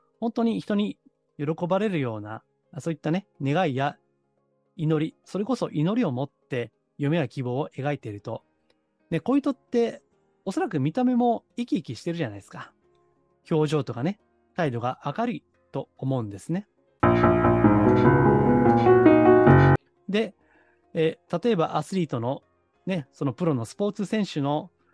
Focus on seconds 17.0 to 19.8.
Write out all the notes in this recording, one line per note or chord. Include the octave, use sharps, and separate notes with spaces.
A#1
A#1
A#1
G#2
B2
C#2
G#3
B3
A#2
F#4
D#4
F#4
F#1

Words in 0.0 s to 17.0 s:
本当に人に喜ばれるような、そういったね、願いや祈り、それこそ祈りを持って夢や希望を描いていると、で、こういう人って、おそらく見た目も生き生きしてるじゃないですか。表情とかね、態度が明るいと思うんですね。